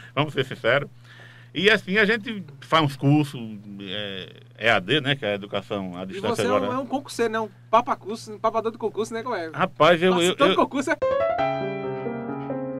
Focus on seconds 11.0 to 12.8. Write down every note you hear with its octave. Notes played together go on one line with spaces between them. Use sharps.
C5
C#5
E5
F5
C#3 E5 G5
G3
C3
A#3
C#3
C4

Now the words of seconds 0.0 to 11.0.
Vamos ser sinceros. E assim, a gente faz uns cursos, é, EAD, né? Que é a educação à E distância você é agora. é um concurseiro, né? Um papacurso, um papador de concurso, né? Como é? Rapaz, eu. Nossa, eu, todo eu- concurso é...